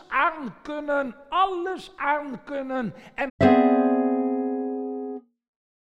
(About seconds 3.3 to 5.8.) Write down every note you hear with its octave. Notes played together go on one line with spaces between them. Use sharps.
B3 C4 G#4 C5 D5 E5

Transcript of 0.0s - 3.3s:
aankunnen, alles aankunnen en